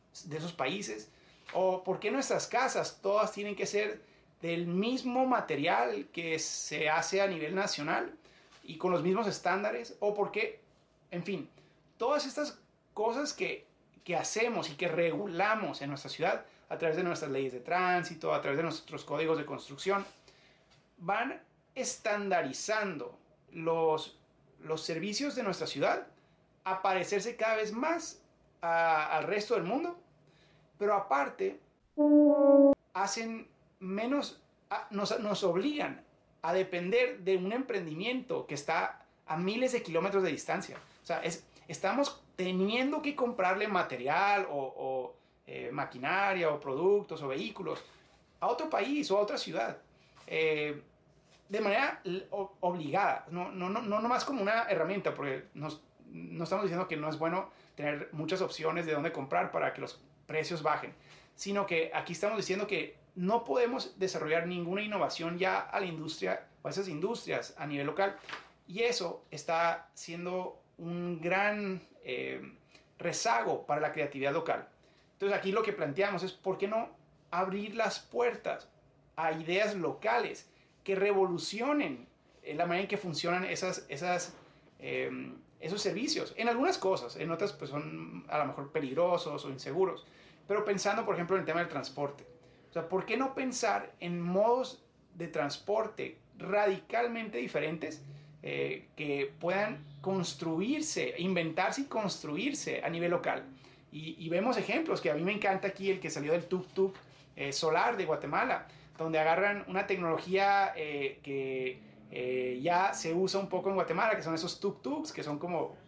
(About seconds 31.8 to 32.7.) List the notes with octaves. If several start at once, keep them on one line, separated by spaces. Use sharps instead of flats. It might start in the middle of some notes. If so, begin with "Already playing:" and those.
D4
C#4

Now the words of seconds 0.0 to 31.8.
de esos países? ¿O por qué nuestras casas todas tienen que ser del mismo material que se hace a nivel nacional y con los mismos estándares? ¿O por qué, en fin, todas estas cosas que, que hacemos y que regulamos en nuestra ciudad a través de nuestras leyes de tránsito, a través de nuestros códigos de construcción, van estandarizando los, los servicios de nuestra ciudad a cada vez más al resto del mundo, pero aparte